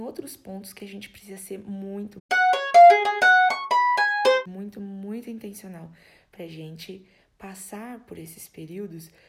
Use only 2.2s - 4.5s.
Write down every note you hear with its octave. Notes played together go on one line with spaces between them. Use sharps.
F#5
C#5
F5
G#4
G#4
F#5
C#6
B5
G#5
C5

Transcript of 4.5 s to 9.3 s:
muito, muito intencional para a gente passar por esses períodos